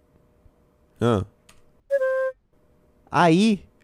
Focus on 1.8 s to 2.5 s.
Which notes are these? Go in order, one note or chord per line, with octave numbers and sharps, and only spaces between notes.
C#5
C5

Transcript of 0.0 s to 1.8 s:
Ah.